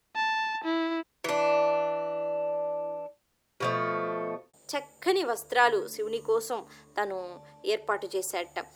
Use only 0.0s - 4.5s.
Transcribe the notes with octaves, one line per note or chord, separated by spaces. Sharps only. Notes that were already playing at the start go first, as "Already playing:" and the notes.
A5
E4
E3 D4
B2 F3 A3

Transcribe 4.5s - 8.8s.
చక్కని వస్త్రాలు శివుని కోసం తను ఏర్పాటు చేశాడట.